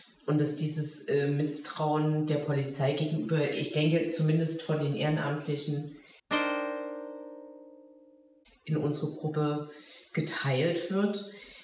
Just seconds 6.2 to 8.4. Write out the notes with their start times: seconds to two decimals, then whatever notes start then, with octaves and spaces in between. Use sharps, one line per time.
6.31 D4 D#4 A#4 C5 D#5 G5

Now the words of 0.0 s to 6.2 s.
und dass dieses äh, Misstrauen der Polizei gegenüber, ich denke zumindest von den Ehrenamtlichen